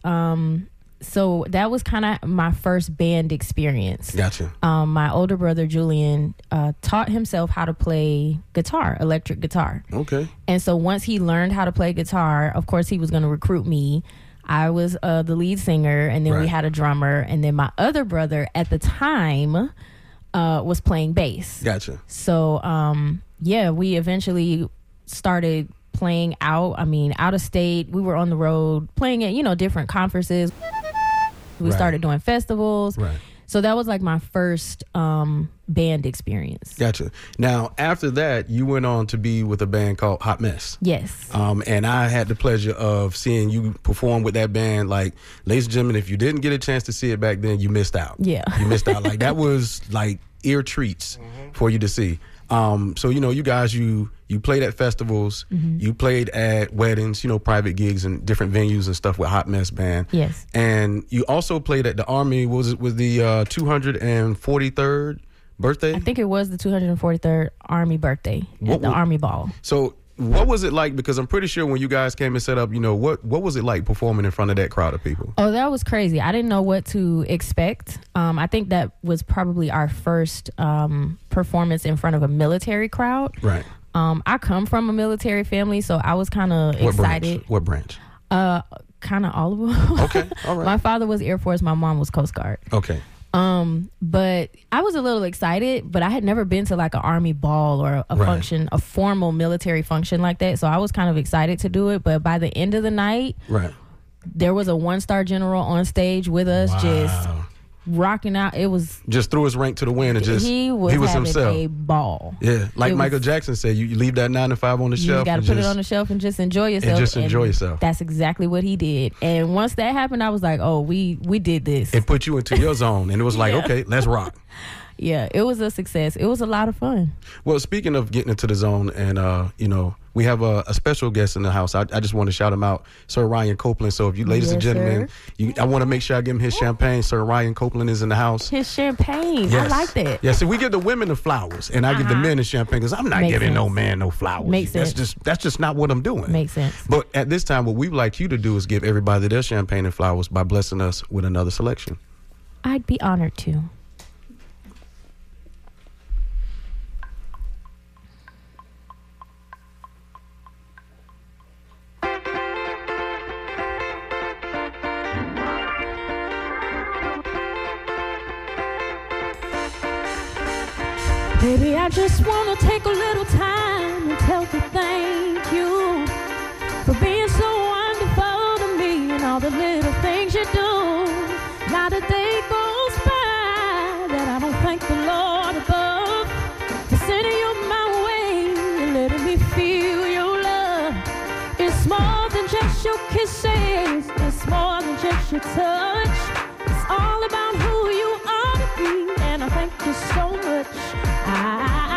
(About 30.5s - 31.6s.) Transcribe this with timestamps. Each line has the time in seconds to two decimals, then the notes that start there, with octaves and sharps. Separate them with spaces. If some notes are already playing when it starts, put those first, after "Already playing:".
30.61 E5
30.72 A5
30.83 D#5
30.94 A5